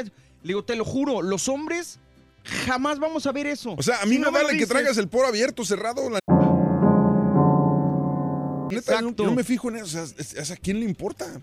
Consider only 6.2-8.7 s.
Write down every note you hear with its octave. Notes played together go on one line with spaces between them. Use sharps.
F#1 F2 D3 G#3 C#4
F#1 F2 D3 G#3 C#4
F#1 F2 D3 G#3 C#4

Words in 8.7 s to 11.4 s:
neta, yo no, Exacto. yo no me fijo en eso. O sea, es- es- ¿a quién le importa?